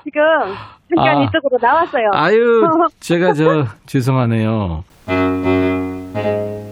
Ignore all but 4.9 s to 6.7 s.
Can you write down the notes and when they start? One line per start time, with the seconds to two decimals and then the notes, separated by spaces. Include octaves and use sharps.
5.08 F#2 F#3
5.44 F#2 F#3
6.15 G#2 G#3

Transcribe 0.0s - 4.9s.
지금 잠깐 아. 이쪽으로 나왔어요. 아유, 제가 저, 죄송하네요.